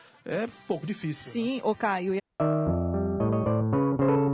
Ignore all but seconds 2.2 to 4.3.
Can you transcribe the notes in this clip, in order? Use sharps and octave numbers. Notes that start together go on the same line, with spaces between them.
D#3 D5 E5
F2
G3
A2 C#5 D#5
C#5 D#5
A2 C5 D5
C#3 B4 C#5
C#3 C5
A4 B4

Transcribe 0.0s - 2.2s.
é pouco difícil. Sim, ô Caio, e